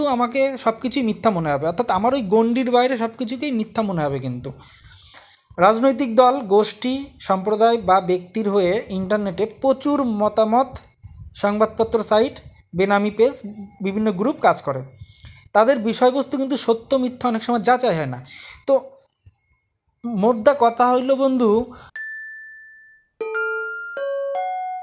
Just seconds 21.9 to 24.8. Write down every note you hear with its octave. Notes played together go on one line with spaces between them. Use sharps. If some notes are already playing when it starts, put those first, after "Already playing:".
A6
A4
F6
C#5
F#5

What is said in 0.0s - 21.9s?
আমাকে সব কিছুই মিথ্যা মনে হবে। অর্থাৎ আমার ওই গণ্ডির বাইরে সব কিছুকেই মিথ্যা মনে হবে কিন্তু। রাজনৈতিক দল, গোষ্ঠী, সম্প্রদায় বা ব্যক্তির হয়ে ইন্টারনেটে প্রচুর মতামত, সংবাদপত্র, সাইট, বেনামি পেজ, বিভিন্ন গ্রুপ কাজ করে। তাদের বিষয়বস্তু কিন্তু সত্য, মিথ্যা অনেক সময় যাচাই হয় না। তো মোদ্দা কথা হইল, বন্ধু,